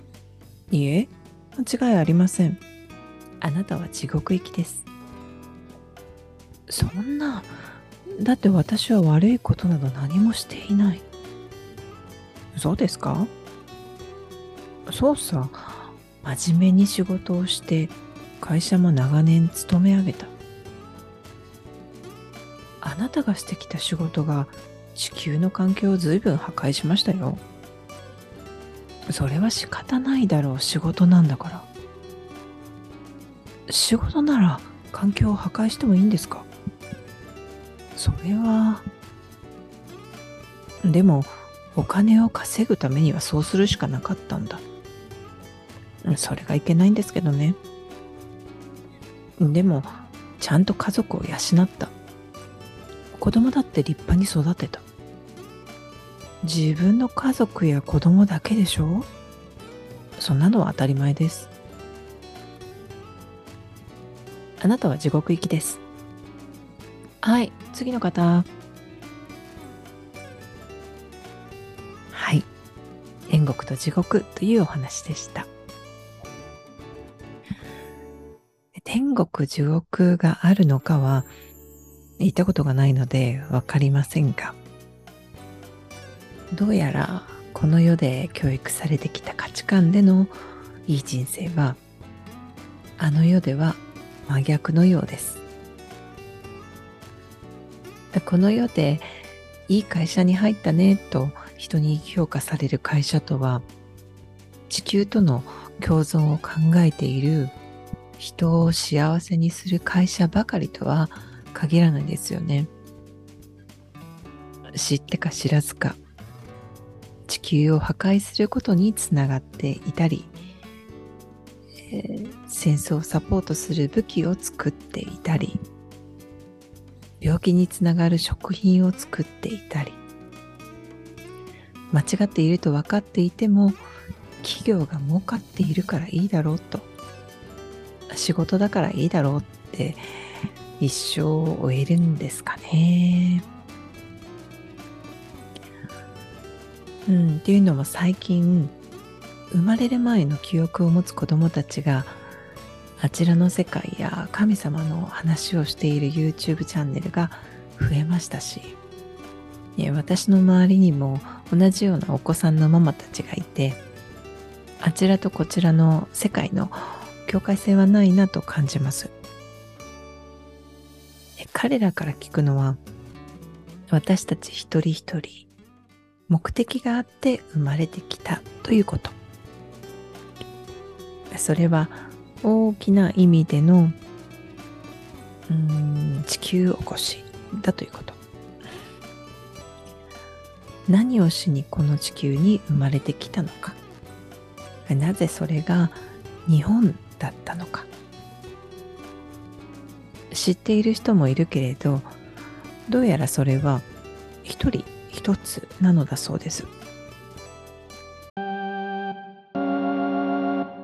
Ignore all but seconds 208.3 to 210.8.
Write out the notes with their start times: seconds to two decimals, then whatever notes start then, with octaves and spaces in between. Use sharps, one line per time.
208.37 G3 G5
209.55 G3 C#4 F5